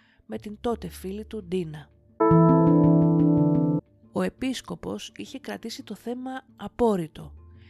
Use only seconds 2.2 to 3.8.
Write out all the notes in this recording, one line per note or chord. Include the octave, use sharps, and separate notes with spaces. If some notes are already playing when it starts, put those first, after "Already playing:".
Already playing: E4 A4
E3
C4
D4
E3
E3
D4
D3
C4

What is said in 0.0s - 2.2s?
με την τότε φίλη του Ντίνα.